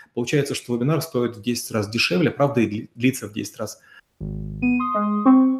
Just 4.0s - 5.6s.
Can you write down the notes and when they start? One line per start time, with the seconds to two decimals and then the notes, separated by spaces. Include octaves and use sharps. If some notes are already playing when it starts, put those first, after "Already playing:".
4.21 G#1
4.62 B3 D#7
4.79 C6 D#6
4.94 G#3
5.26 C4 C#6